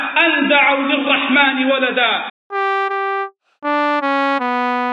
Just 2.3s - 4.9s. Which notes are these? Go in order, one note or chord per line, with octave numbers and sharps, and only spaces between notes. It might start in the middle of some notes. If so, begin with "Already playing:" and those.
G4
G4
D4
C#4
B3